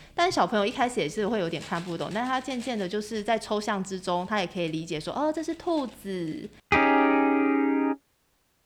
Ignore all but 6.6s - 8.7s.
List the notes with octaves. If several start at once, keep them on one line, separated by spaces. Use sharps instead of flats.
C#4 D#4 G4 G#4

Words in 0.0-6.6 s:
但小朋友一开始也是会有点看不懂，但是他渐渐的，就是在抽象之中，他也可以理解说，哦，这是兔子。